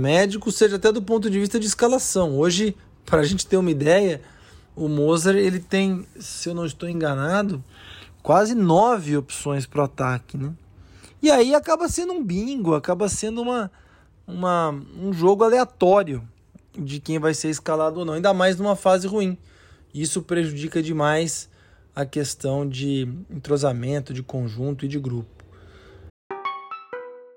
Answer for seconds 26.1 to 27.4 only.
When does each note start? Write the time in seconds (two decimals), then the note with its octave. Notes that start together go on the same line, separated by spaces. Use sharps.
26.31 G4
26.45 C#6
26.71 E6
26.93 B4